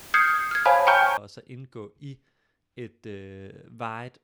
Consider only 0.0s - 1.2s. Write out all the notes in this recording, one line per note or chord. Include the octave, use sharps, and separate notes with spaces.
D#6 F6 G6 G#6 C7 C#7
F6 G#6
C5 C#5 F5 G#5 A5 B5
G5 G#5 A#5 C#6 F6 G6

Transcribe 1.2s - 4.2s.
os at indgå i et øh, vejet